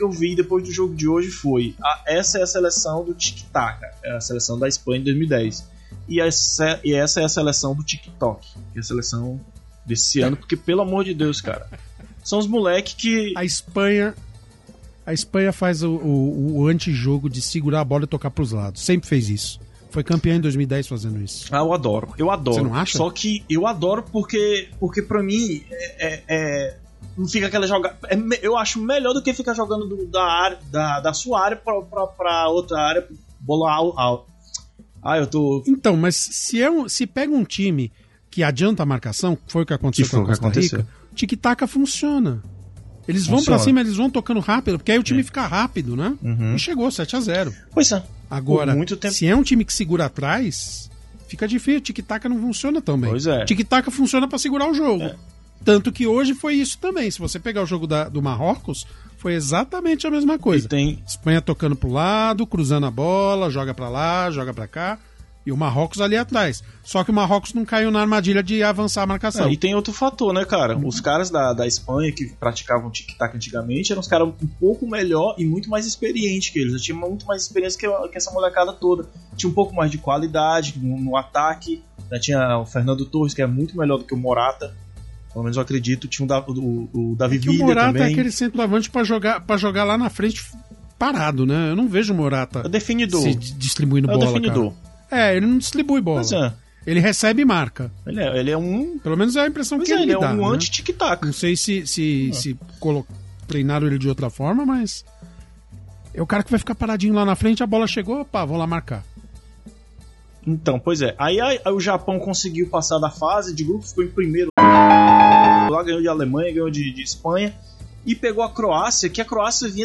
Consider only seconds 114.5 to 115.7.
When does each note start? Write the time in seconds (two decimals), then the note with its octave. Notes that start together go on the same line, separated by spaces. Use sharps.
114.58 G#2 G#3 B5
114.75 A5
114.90 G#5
115.08 A5
115.20 G#5
115.32 A5
115.44 A5